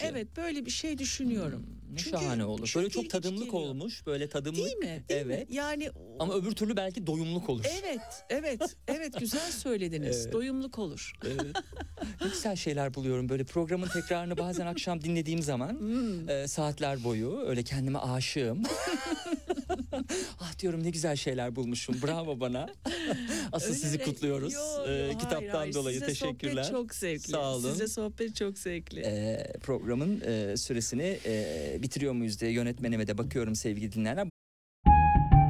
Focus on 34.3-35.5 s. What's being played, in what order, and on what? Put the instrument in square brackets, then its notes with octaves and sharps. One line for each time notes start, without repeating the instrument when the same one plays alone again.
[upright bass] D#2 [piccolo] G#5
[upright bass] D3
[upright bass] D3 [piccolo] G5